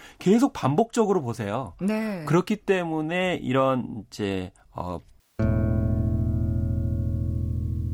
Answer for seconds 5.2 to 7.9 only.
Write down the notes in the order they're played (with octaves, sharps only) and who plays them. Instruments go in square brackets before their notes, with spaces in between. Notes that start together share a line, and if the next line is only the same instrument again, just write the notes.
[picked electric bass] E1 A2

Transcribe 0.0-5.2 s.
계속 반복적으로 보세요. 네. 그렇기 때문에 이런 이제 어